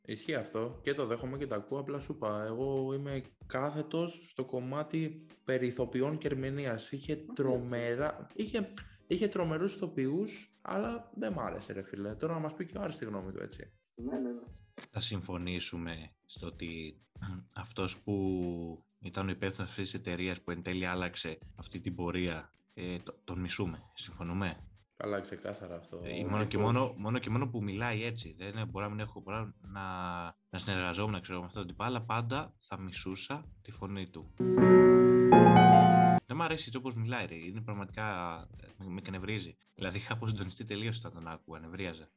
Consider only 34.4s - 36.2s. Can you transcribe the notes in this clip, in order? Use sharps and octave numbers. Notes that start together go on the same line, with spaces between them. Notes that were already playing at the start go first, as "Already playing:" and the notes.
Already playing: B2 F#3
B2 F#3
A#2 F3 G#3 G#5
G#5
F#5
F5
F#5